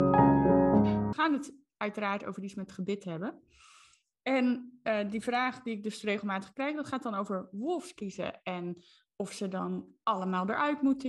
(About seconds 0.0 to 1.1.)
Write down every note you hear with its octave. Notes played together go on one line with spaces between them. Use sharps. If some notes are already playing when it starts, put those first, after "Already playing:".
Already playing: C#2 C#3 F#3 D#6
G#5
C#2 A#5
C#3 F#3
G#2